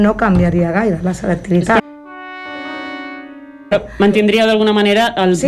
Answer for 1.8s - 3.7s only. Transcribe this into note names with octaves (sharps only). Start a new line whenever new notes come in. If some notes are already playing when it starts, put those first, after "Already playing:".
Already playing: D4
F#4
D4
C#4
D#4
C#4
D4